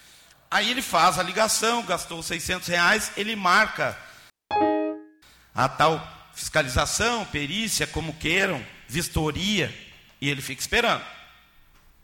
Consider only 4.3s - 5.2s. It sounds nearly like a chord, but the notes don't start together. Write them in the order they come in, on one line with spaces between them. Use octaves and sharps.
G#5 G#4 D#4